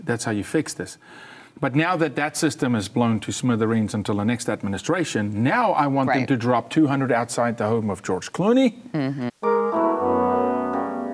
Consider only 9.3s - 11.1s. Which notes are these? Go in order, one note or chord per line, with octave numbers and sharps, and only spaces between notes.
G#3 A#4 D6
B2 F#3 A3 E4
F#2 B3
C#3 G3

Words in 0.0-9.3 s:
That's how you fix this. But now that that system is blown to smithereens until the next administration, now I want right. them to drop 200 outside the home of George Clooney mm-hmm.